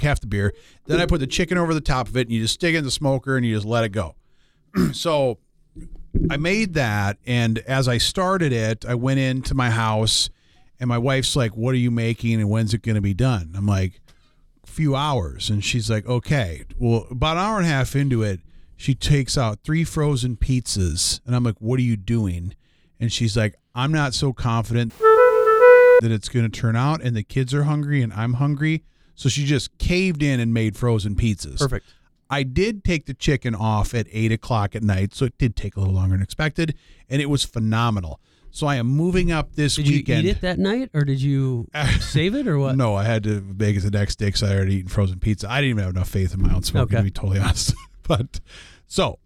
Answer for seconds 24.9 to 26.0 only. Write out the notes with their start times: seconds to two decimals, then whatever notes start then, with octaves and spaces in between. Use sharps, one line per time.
25.03 A4
25.17 B4
25.31 A4
25.46 A4
25.60 B4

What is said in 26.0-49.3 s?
that it's going to turn out, and the kids are hungry, and I'm hungry. So she just caved in and made frozen pizzas. Perfect. I did take the chicken off at eight o'clock at night, so it did take a little longer than expected, and it was phenomenal. So I am moving up this weekend. Did you eat it that night, or did you save it, or what? No, I had to make it the next day because I already eaten frozen pizza. I didn't even have enough faith in my own smoking, Okay. to be totally honest. but so